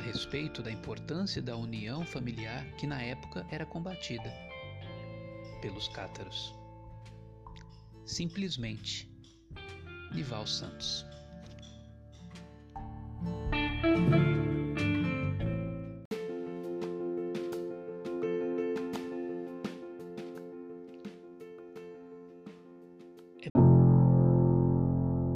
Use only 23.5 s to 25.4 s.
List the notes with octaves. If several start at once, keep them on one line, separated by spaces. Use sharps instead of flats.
F1 F2 C3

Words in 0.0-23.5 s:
a respeito da importância da união familiar que na época era combatida pelos cátaros. Simplesmente, Nival Santos. É